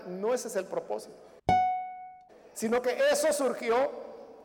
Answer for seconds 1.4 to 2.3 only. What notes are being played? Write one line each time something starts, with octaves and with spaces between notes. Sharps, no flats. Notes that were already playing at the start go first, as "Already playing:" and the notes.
F#5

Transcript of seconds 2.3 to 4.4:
sino que eso surgió